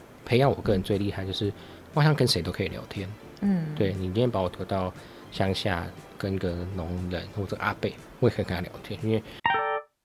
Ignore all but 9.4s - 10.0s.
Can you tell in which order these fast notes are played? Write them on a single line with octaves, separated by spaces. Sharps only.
A#5 G5 A4 D5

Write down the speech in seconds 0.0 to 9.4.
培养我个人最厉害就是，我好像跟谁都可以聊天。嗯，对，你今天把我拖到乡下。跟个农人或者阿贝，我也可以跟他聊天，因为